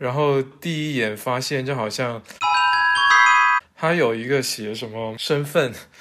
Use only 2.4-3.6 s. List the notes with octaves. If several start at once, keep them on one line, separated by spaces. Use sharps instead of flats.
G#5 B5 E6 D#7
G6 F7
G#6
C#6 G#6 G7
B5 D#6 E6 G6 B6 C7
D#7